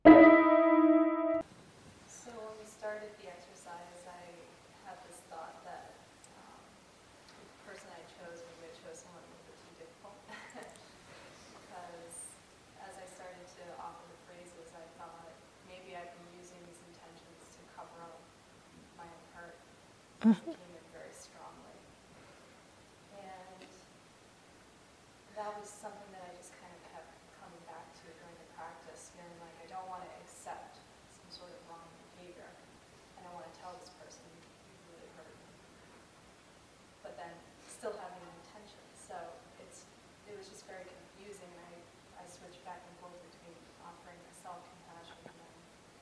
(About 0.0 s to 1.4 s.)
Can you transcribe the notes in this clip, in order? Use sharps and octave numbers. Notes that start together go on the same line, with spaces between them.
D#4 E4 B6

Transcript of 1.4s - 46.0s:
So, when we started the exercise, I had this thought that um, the person I chose, maybe I chose someone a little bit too difficult. because as I started to offer the phrases, I thought maybe I've been using these intentions to cover up my own hurt. Mm-hmm. that was something that I just kind of kept coming back to during the practice, feeling like I don't want to accept some sort of wrong behavior, and I want to tell this person you really hurt me, but then still having an intention. So it's it was just very confusing. I I switched back and forth between offering myself compassion and then